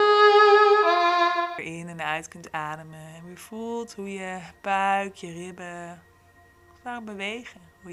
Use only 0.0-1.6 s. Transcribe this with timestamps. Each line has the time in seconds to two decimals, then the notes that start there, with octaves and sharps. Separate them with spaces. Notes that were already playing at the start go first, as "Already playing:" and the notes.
Already playing: G#4
0.85 F4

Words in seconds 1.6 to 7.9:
in en uit kunt ademen. En weer voelt hoe je buik, je ribben waar bewegen. Hoe